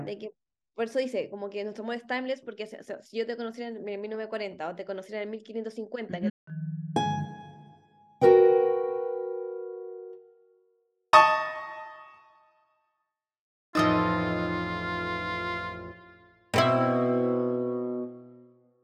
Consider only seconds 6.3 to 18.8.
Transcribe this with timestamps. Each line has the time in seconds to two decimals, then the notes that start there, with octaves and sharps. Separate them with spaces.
6.47 D#3 F3
6.96 G2 D3 G#3 G#5
8.21 F#4 G4 A#4 B4 G5
11.13 D#5 A5 C#6 D#6
13.75 A1 F2 D#4 F4 D#5 D#6 E6 A6
16.54 B2 C4 E4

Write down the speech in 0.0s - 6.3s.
de que, por eso dice, como que nuestro amor es timeless, porque o sea, si yo te conociera en 1940 o te conociera en 1550, que Ujú.